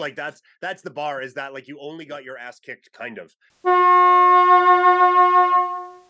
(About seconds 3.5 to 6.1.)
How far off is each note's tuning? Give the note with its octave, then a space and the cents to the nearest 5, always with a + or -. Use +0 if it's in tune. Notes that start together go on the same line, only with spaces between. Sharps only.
F#4 -45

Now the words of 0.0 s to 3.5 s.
like that's that's the bar. Is that like you only got your ass kicked, kind of?